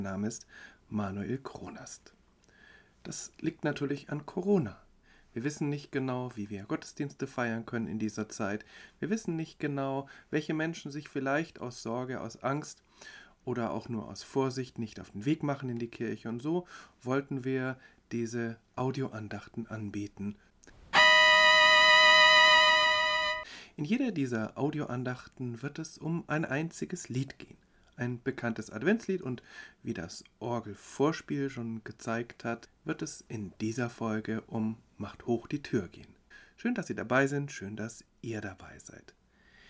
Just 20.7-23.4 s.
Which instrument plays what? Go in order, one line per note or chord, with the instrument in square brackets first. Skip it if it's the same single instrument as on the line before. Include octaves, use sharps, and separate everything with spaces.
[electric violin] D#5 B5